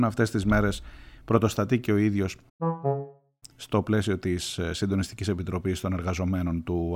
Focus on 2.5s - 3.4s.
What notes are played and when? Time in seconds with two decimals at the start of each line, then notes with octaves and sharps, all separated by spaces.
2.62 E3
2.84 C#3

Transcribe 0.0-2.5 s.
αυτές τις μέρες πρωτοστατεί και ο ίδιος